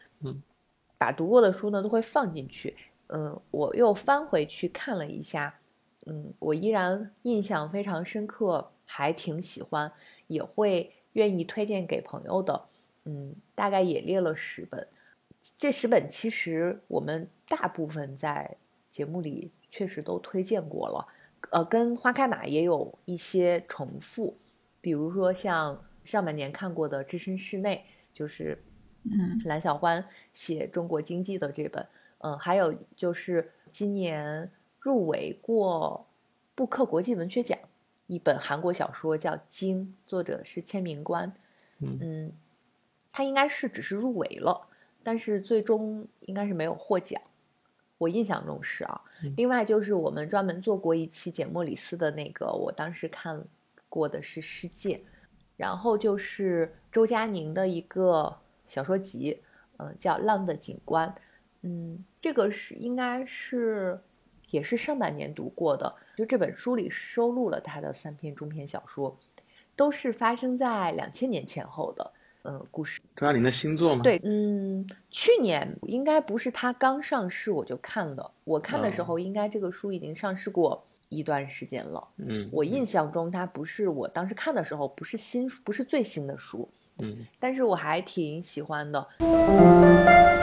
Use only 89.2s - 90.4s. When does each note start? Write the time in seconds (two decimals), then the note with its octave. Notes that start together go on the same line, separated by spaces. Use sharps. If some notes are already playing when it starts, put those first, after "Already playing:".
Already playing: E4
89.33 E5
89.47 G3
89.58 F3 F5
89.83 D5
90.07 F5